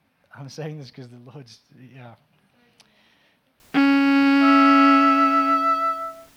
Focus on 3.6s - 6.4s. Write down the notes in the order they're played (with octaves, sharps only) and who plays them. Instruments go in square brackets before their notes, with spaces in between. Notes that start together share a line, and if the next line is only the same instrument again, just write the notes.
[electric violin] C#4
[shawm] E5